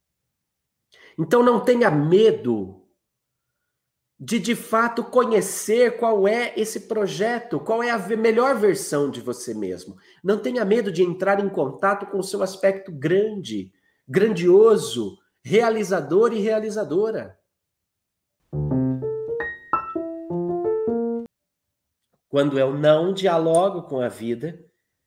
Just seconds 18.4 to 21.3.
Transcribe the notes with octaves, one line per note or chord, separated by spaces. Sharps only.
D2
C3
A4
A#4
A#6
E6
E4
F3
F4
A4
A#3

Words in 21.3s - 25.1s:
Quando eu não dialogo com a vida,